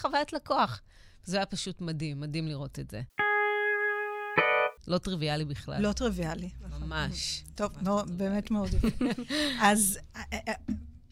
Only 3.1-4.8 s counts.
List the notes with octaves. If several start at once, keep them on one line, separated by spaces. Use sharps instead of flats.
G#4
A4 B4 D5 D#5 F#5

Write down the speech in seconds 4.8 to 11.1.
לא טריוויאלי בכלל. לא טריוויאלי. ממש. טוב, באמת מאוד. אז אה, אה,